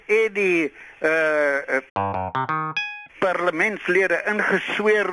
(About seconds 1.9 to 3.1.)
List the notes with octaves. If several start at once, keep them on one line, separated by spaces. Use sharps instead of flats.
G2
F#2
C3
D#3
G#5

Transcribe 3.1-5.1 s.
parlementslede ingesweer